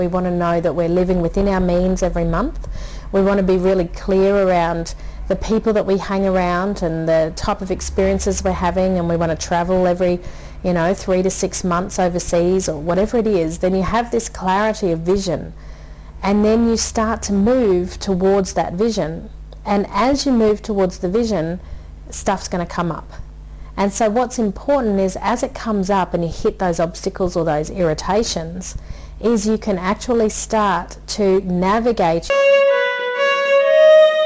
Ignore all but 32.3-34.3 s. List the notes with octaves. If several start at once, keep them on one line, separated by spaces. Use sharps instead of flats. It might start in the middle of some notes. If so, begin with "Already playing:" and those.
Already playing: C#5
B4
C#5
D#5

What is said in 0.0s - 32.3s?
We want to know that we're living within our means every month. We want to be really clear around the people that we hang around and the type of experiences we're having and we want to travel every you know three to six months overseas or whatever it is then you have this clarity of vision and then you start to move towards that vision and as you move towards the vision stuff's going to come up and so what's important is as it comes up and you hit those obstacles or those irritations is you can actually start to navigate